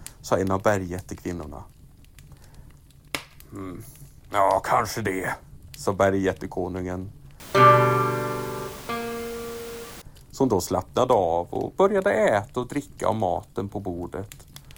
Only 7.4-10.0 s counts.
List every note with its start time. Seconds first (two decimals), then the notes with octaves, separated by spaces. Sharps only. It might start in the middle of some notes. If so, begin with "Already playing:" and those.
7.55 B2 D3 G3
8.89 A#3